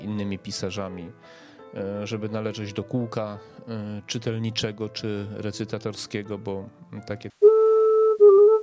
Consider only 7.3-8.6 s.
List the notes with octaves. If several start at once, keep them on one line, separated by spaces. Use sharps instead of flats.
G#4
A4
G#4
G4
G#4
A4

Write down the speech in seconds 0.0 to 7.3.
innymi pisarzami, e, żeby należeć do kółka e, czytelniczego czy recytatorskiego, bo takie